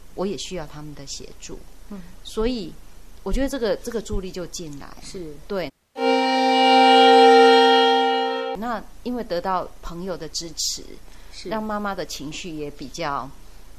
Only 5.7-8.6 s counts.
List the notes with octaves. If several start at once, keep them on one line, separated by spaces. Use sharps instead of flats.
C4 A#4